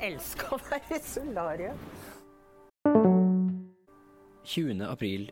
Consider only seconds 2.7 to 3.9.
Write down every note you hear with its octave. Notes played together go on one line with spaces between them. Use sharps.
D4
A3
F#3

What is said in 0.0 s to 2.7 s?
elska å være i solariet.